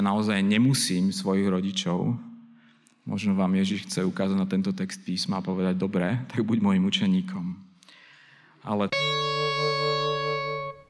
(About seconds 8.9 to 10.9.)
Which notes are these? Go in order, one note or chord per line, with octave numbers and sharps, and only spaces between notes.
D3 C#5